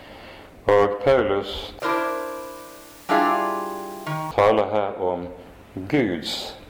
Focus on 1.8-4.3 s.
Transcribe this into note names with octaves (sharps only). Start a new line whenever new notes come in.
D4 E4 A#4 C5 D5
G3 D4 E4 F4 G#4 D5
D#3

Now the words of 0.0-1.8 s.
Og Paulus